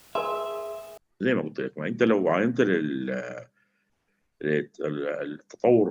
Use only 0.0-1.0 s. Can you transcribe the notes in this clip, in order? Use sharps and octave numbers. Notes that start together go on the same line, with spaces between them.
G#4 A#4 E5 A5 C6